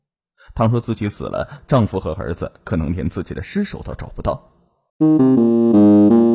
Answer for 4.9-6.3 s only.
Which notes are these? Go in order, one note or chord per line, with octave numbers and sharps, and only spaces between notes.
D#3
C3
A#2
G#2
A#2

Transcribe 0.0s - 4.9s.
倘若自己死了，丈夫和儿子可能连自己的尸首都找不到。